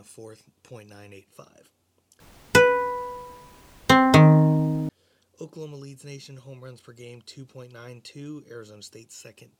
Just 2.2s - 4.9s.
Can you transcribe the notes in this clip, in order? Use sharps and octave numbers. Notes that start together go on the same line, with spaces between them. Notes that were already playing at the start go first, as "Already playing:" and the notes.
B4
C4
D#3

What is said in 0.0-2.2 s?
fourth, 0.985.